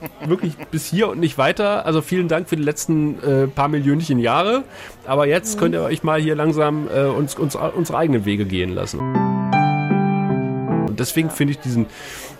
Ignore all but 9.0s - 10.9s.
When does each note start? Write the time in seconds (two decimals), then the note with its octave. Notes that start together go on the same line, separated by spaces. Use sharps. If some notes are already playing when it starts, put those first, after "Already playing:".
Already playing: C3 B5
9.15 G3 A5
9.53 D3 G5
9.90 G3
10.29 C3
10.68 E3 A3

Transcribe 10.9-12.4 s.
Und deswegen finde ich diesen,